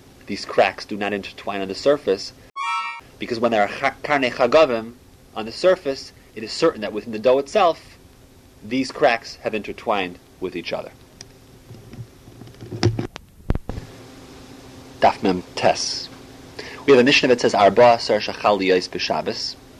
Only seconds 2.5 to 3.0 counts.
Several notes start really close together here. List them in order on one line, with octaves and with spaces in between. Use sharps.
C#6 D6 A#5 E6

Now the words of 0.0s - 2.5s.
these cracks do not intertwine on the surface,